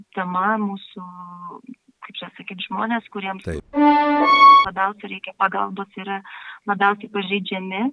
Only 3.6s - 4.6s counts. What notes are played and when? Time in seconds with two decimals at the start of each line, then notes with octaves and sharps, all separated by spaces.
3.77 D4
4.25 C#6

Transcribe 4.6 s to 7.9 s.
labiausiai reikia pagalbos, yra labiausiai pažeidžiami.